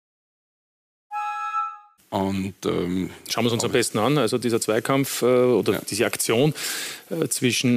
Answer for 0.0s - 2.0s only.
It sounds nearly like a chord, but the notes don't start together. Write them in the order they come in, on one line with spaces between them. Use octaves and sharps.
G#5 E6 D#6